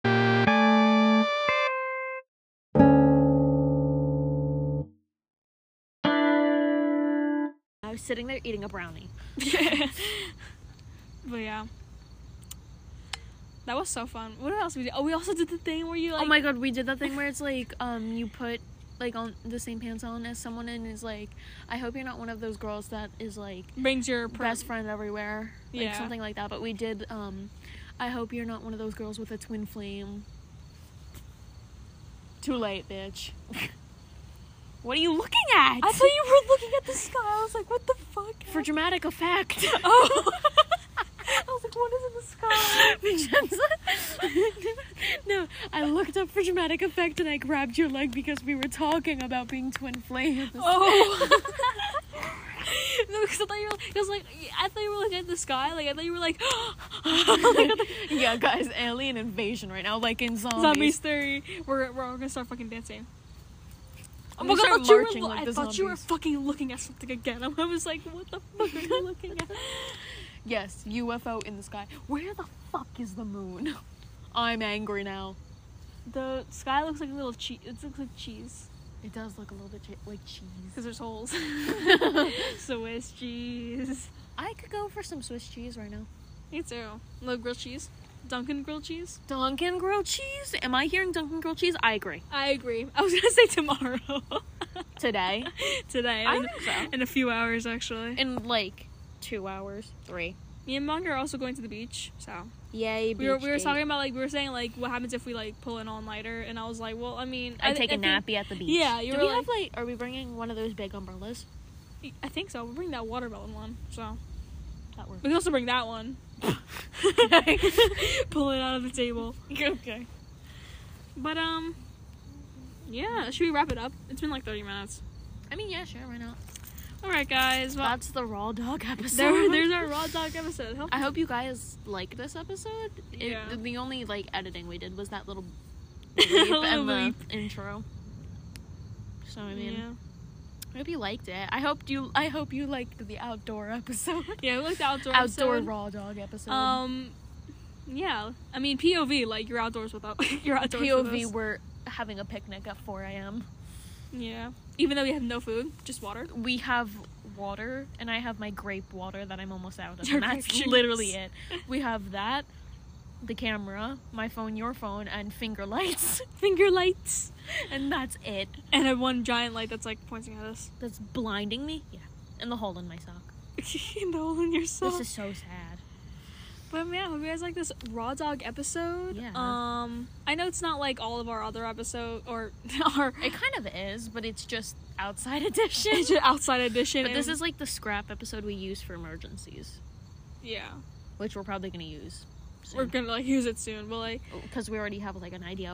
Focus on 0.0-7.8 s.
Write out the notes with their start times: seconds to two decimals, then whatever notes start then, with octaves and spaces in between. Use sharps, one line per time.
0.04 A#2 G4
0.47 A3 D5 G#5
1.49 C5
2.75 D2 C#4
6.05 D4 E4 B4 D5